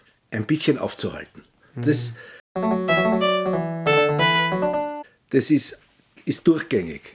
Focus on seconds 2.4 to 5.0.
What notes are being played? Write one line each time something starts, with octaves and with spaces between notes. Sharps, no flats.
F#3
A3
F#3
E3 E5
F#3
A3
F#3
D5
F#3
E3
D3 A4
D3
D3
E3 B4
F#3
D4
D4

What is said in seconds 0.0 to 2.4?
ein bisschen aufzuhalten. Mhm. Das,